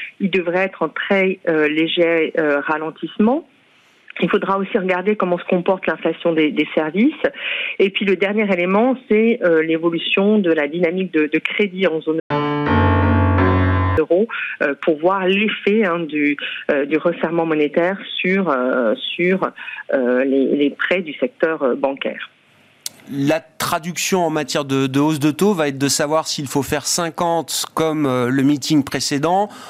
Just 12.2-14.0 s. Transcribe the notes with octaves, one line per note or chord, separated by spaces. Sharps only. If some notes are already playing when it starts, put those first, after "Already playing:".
D3
F#1
F#1
F#2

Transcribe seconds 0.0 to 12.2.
Il devrait être en très léger ralentissement. Il faudra aussi regarder comment se comporte l'inflation des, services. Et puis le dernier élément, c'est euh, l'évolution de la dynamique de, crédit en zone